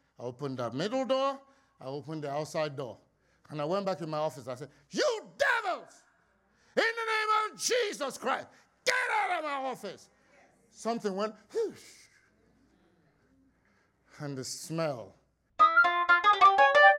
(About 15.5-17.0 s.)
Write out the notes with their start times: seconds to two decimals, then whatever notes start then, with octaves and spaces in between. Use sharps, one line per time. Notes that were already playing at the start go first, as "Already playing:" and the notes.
15.59 E4 D#6
15.76 F6
15.84 F4
16.09 F4 F6
16.24 G#4 D#6
16.33 G4
16.41 F#4 D6
16.45 G4
16.58 C#5 G#5
16.75 D5
16.83 G5